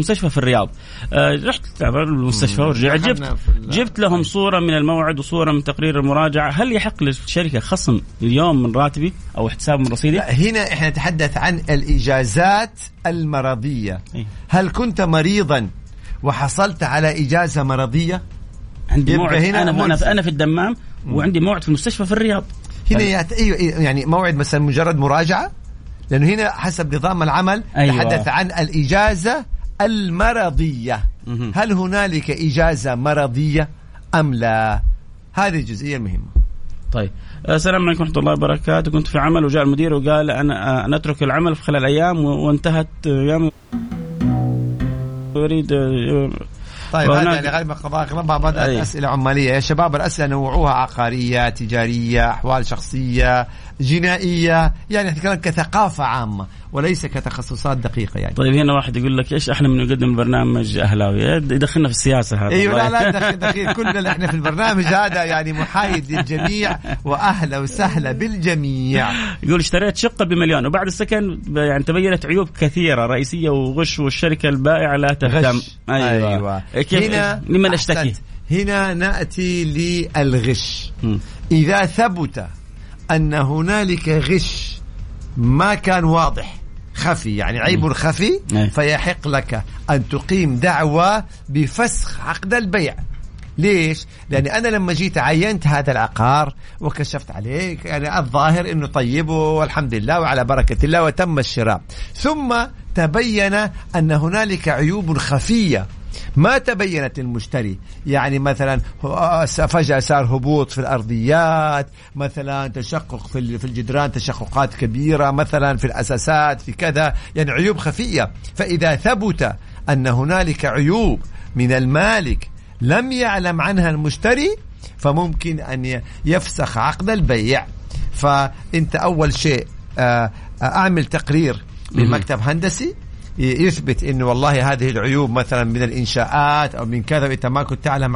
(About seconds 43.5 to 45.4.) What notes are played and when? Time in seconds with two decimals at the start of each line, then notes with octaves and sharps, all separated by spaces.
43.72 A#3
43.91 E3
44.21 B1
44.80 C3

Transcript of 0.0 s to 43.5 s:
مستشفى في الرياض. آه رحت المستشفى ورجعت جبت جبت لهم صورة من الموعد وصورة من تقرير المراجعة. هل يحق للشركة خصم اليوم من راتبي أو احتساب من رصيدي؟ لا هنا إحنا نتحدث عن الإجازات المرضية. إيه. هل كنت مريضا وحصلت على إجازة مرضية؟ عندي موعد. هنا أنا أنا ملزم. أنا في الدمام وعندي موعد في المستشفى في الرياض. هنا يعت... أيوه إيه، يعني موعد مثلا مجرد مراجعة لأنه هنا حسب نظام العمل أيوة. يتحدث عن الإجازة المرضية. مهم. هل هنالك إجازة مرضية أم لا؟ هذه الجزئية المهمة. طيب. السلام عليكم ورحمة الله وبركاته. كنت في عمل وجاء المدير وقال أنا آه، نترك العمل في خلال أيام وانتهت ايامي